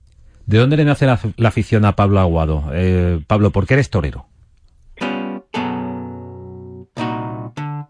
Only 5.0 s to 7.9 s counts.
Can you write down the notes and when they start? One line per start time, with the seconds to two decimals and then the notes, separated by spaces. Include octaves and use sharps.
5.01 G3 B3 C#4 F4
5.54 F#2 B2 F#3 B3 G#4 A4
6.97 C2 A#2 D#4 F#4
7.57 D3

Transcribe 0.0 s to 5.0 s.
¿De dónde le nace la, la afición a Pablo Aguado? Eh, Pablo, ¿por qué eres torero?